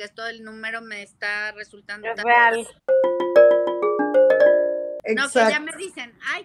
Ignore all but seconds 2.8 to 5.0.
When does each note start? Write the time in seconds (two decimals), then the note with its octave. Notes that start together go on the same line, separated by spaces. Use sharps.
2.89 C5
3.04 F4
3.20 F4
3.36 A#4 D5
3.51 F4
3.67 F4
3.82 G#4
3.99 D4
4.14 C5
4.30 A#4 D#5
4.40 D5
4.46 F4